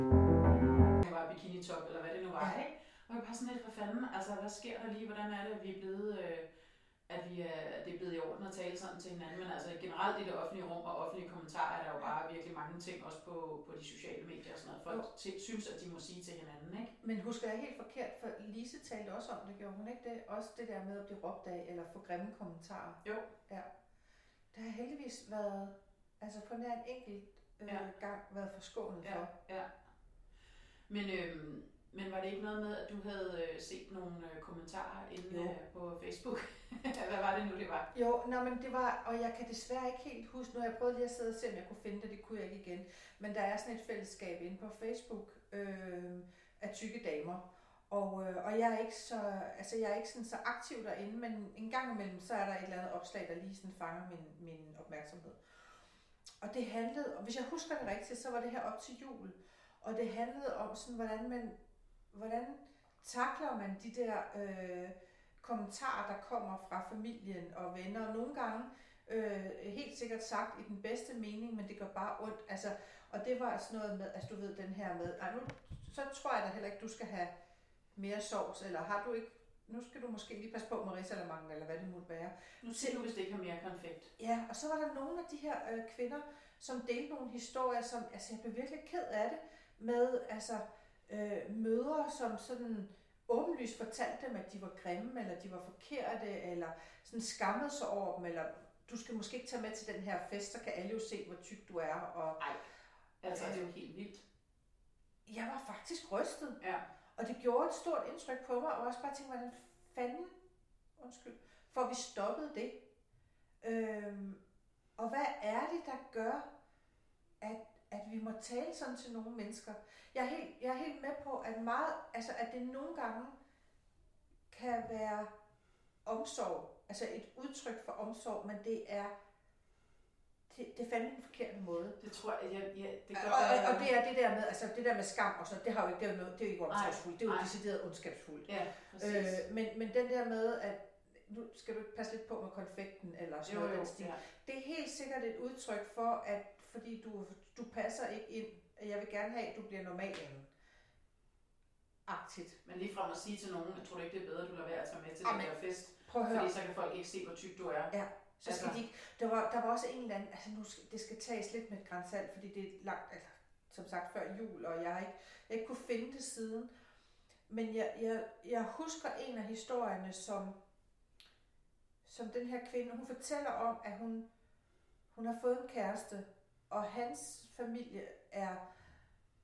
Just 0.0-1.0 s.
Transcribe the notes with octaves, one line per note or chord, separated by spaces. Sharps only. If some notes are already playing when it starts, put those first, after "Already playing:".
Already playing: C3
F1
E3
E2
C3
F1